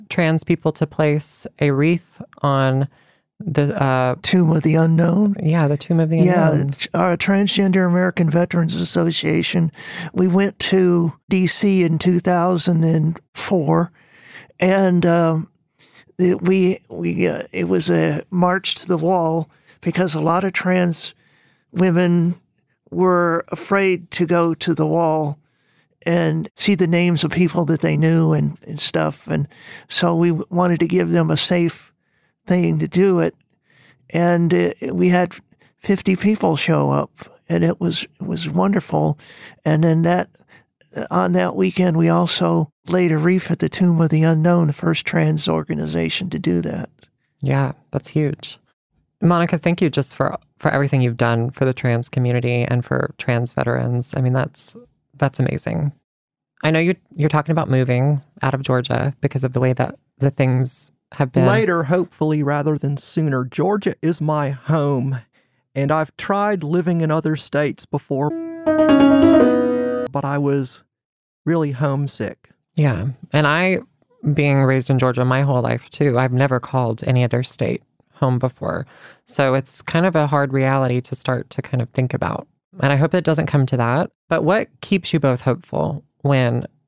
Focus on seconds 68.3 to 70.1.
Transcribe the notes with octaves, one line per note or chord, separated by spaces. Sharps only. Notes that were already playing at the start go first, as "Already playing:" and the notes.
Already playing: E4
D#4
D#4
C#4
C#4
D#4
E4
D#4
B3